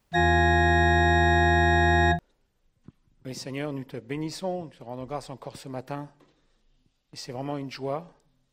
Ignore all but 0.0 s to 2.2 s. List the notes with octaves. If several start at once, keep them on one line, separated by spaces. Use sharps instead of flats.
E2 F4 G#5 A#6